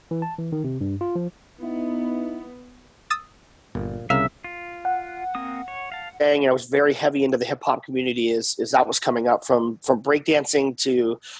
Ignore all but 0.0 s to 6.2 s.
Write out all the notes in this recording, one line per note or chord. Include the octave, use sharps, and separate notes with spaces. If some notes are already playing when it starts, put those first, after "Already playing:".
E3
A5
E3
D#3
C3
G2
F4
F3
B3 D#4 E4
D#6 E6 A6
G1 A#2
C2 C#3 A#4 E5 F5
F4
F#5
A#3 C4 D#6
C#5
F5 A5